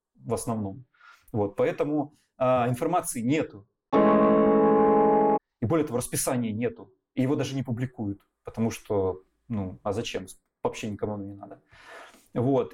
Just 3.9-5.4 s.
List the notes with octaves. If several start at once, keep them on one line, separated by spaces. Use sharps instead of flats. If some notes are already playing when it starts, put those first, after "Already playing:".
E3 G#3 A3 C#4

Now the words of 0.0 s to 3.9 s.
в основном. Вот, поэтому а, информации нету.